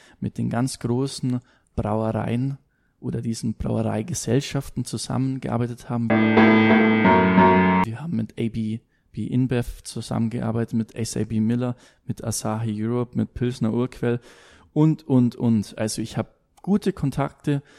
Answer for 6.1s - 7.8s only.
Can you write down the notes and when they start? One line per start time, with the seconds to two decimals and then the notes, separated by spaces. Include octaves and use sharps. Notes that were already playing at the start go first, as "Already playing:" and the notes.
Already playing: A2 D4
6.37 A2
6.70 A2
7.04 F#2
7.37 F#2